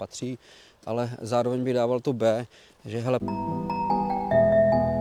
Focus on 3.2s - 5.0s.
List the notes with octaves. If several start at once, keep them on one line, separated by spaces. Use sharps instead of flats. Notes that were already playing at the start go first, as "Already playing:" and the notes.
Already playing: G#2 G3 B3 E4
A#5
E3 G3 B3
A#5
E3 G3 B3 G#5
G5
E2 B2 G#3 B3 E5
E5
E2 B2 G#3 B3 G#5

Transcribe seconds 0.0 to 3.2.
patří, ale zároveň by dával to B, že hele,